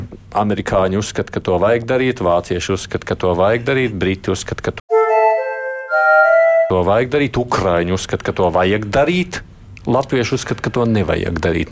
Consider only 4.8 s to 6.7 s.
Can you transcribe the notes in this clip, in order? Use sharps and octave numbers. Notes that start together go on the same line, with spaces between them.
A4 F5
E5 A5
C5
D#5 G5 F6
E5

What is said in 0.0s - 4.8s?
amerikāņi uzskata, ka to vajag darīt, vācieši uzskata, ka to vajag darīt, briti uzskata, ka